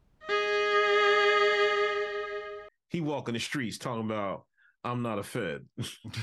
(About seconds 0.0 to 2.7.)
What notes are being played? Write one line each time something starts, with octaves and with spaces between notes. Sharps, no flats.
G#4 D#5